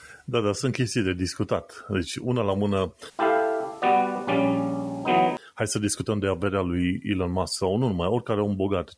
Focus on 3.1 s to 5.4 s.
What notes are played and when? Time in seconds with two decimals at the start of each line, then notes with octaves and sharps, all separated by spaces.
3.19 E4 G4 A4 E5 F5
3.82 G3 B3 F#4 D5
4.27 A#1 G3 C#4 D5
5.05 E3 F#3 B3 D#4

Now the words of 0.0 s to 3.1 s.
Da, da, sunt chestii de discutat. Deci, una la mână,